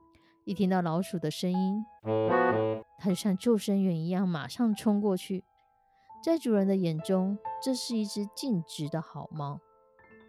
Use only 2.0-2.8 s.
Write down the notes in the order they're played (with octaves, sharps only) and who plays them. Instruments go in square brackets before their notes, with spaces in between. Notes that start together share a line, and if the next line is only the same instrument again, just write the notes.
[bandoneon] A2
F3 B3 F#4
A2